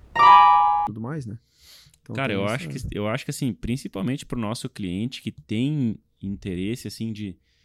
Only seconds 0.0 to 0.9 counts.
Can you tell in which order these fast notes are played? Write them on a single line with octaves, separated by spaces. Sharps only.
A#5 D6 B5 G#5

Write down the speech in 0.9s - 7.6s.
tudo mais, né? Então Cara, eu essa- acho, que, eu acho que, assim, principalmente pro nosso cliente que tem interesse, assim, de